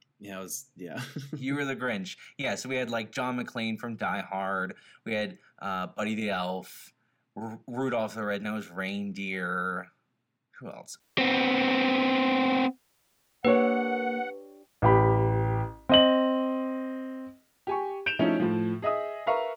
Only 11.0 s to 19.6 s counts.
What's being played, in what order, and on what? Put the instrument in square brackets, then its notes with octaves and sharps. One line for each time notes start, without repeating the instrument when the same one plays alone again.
[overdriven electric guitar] B3 C4
[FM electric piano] A#3 [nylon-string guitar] D4 G4 C#5 [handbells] B4 [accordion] F#5
[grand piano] A1 G4 B5
C4 D#5 F#7
[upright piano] G4 G#5 C#6
G6 D7 E7 F7
F3 A3 C#4 D#4 E4
A2 F3
G#4 D#5 E5 D#6
A#4 B4 E5 F5 A#5 C#6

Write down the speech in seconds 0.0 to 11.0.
Yeah, I was. Yeah. You were the Grinch. Yeah, so we had like John McClane from Die Hard. We had uh, Buddy the Elf, R- Rudolph the Red-Nosed Reindeer. Who else?